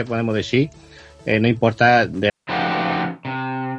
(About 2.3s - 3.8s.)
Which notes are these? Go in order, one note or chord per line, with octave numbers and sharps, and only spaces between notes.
C#3 F3 A3 D#4 F#4 G4
C3